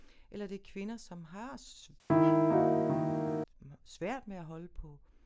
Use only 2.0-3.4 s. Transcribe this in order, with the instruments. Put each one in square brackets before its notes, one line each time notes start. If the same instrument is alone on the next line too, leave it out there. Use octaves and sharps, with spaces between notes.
[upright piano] D#3 [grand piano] E4
[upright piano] A#3 D#4 F#4
D#3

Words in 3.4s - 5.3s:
svært med at holde på